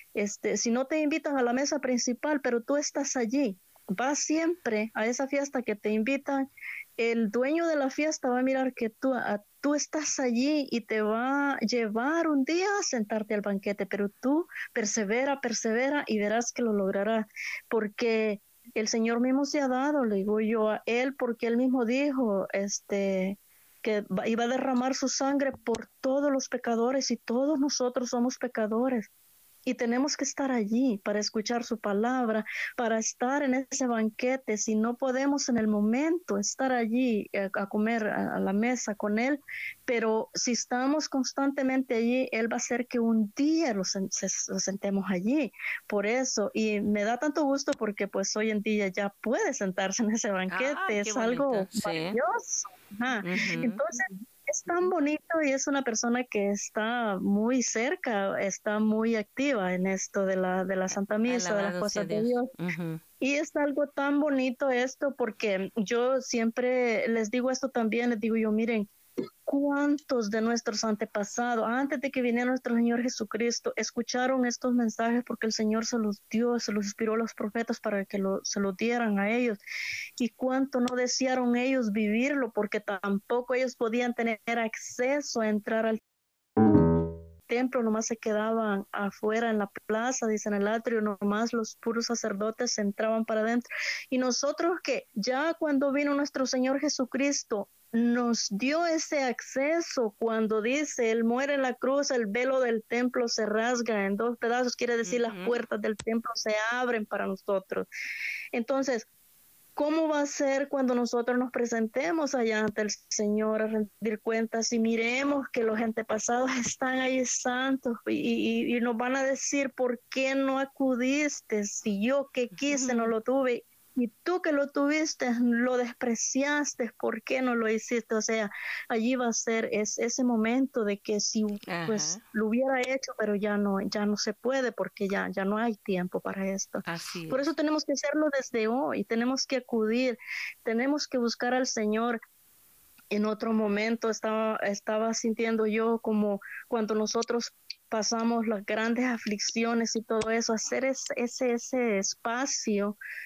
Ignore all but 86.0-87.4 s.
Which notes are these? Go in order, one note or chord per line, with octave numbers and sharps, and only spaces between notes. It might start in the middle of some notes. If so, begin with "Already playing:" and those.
A2
G#2
E2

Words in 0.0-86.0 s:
Este, si no te invitan a la mesa principal, pero tú estás allí, vas siempre a esa fiesta que te invitan, el dueño de la fiesta va a mirar que tú, tú estás allí y te va a llevar un día a sentarte al banquete, pero tú persevera, persevera y verás que lo lograrás, porque el Señor mismo se ha dado, le digo yo a Él, porque Él mismo dijo, este, que iba a derramar su sangre por todos los pecadores y todos nosotros somos pecadores y tenemos que estar allí para escuchar su palabra, para estar en ese banquete. Si no podemos en el momento estar allí eh, a, comer a, la mesa con Él, pero si estamos constantemente allí, Él va a hacer que un día lo, sentemos allí. Por eso, y me da tanto gusto porque pues hoy en día ya puede sentarse en ese banquete, ah, es algo maravilloso. Entonces, es tan bonito y es una persona que está muy cerca, está muy activa en esto de la, de la Santa Misa, de las cosas de Dios. Y es algo tan bonito esto porque yo siempre les digo esto también, les digo yo, miren, ¿Cuántos de nuestros antepasados, antes de que viniera nuestro Señor Jesucristo, escucharon estos mensajes porque el Señor se los dio, se los inspiró a los profetas para que se los dieran a ellos? ¿Y cuánto no desearon ellos vivirlo porque tampoco ellos podían tener acceso a entrar al